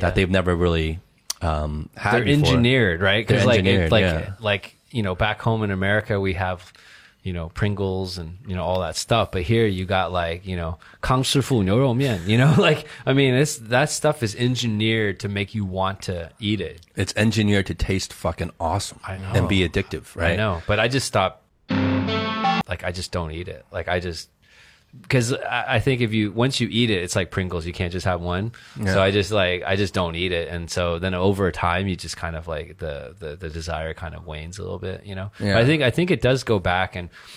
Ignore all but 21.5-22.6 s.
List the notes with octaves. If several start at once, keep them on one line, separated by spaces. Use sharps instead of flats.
G2 C4
A3
F3 G5